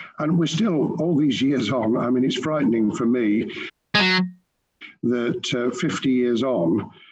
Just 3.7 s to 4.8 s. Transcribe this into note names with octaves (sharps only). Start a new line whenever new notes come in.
G#3
F#3